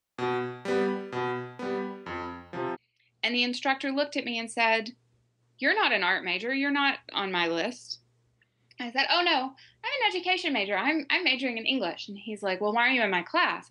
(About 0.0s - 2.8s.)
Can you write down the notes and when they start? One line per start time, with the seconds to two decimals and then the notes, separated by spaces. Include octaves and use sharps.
0.18 B2
0.65 G3 B3
1.12 B2
1.59 G3 B3
2.06 F2
2.53 C3 F3